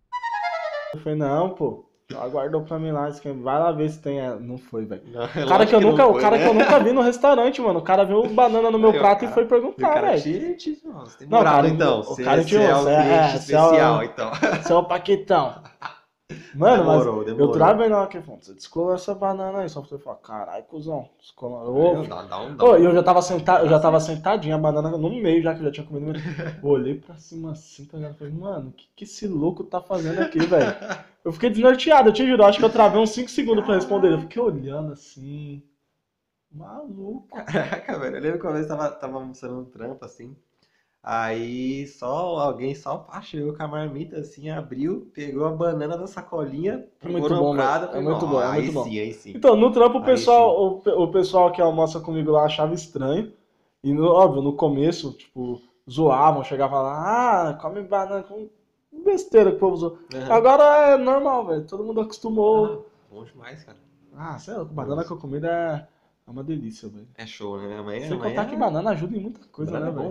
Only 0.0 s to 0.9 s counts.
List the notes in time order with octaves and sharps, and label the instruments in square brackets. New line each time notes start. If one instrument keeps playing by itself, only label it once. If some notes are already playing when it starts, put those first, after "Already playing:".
[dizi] B5
A#5
G#5
F5
E5
D#5
D5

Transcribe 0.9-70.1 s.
Eu falei, não, pô, já guardou pra mim lá, aqui, vai lá ver se tem. é." Não foi, velho. O cara, lógico que eu não nunca, o foi, cara né? que eu nunca vi no restaurante, mano. O cara viu banana no meu Aí, o prato e cara- foi O perguntar, cara velho. não, você tem Não, moral, cara, então. o Você, cara você tinha- é o você é- cliente você é o- especial, então. Você é o Paquitão. Mano, mas Demorou, eu demorou. travei na hora que ele falou, você descolou essa banana aí. Só falei, caralho, cuzão. Descolou. Aí, Dá, dá um, dá Ô, eu já tava sentado, eu já tava sentadinho, a banana no meio, já que eu já tinha comido. Eu olhei pra cima assim, tá ligado? Falei, mano, o que, que esse louco tá fazendo aqui, velho? Eu fiquei desnorteado, eu te juro, eu acho que eu travei uns 5 segundos pra responder. Eu fiquei olhando assim. Maluco. Caraca, velho. Eu lembro que uma vez tava, tava almoçando um trampo assim. Aí só alguém só pá, chegou com a marmita assim, abriu, pegou a banana da sacolinha, É muito bom, velho. É muito bom, é "Ó, aí muito bom." sim, aí sim. Então, no trampo, o pessoal, o, o pessoal que almoça comigo lá achava estranho. E, no, óbvio, no começo, tipo, zoavam, chegavam lá, ah, come banana com besteira que o povo zoa. Aham. Agora é normal, velho. Todo mundo acostumou. Ah, bom demais, cara. Ah, sei lá, banana com comida é, é uma delícia, velho. É show, né? Mãe, Sem mãe contar é- que banana ajuda em muita coisa, banana né, é bom,